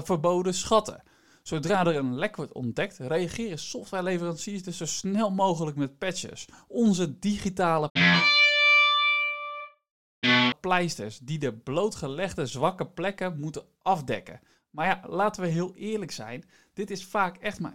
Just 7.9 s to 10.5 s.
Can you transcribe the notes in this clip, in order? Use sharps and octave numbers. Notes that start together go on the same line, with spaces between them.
F2
D5
B2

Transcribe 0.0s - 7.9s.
verboden schatten. Zodra er een lek wordt ontdekt, reageren softwareleveranciers dus zo snel mogelijk met patches. Onze digitale